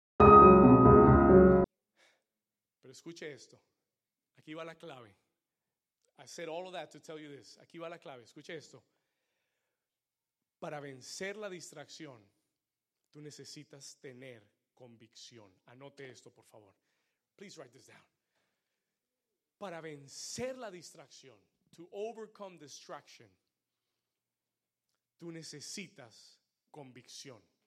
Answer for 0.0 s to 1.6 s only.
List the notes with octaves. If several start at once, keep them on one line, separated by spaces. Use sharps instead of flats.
C#2 D#6
F#3
B2
C#2
C#2
F#3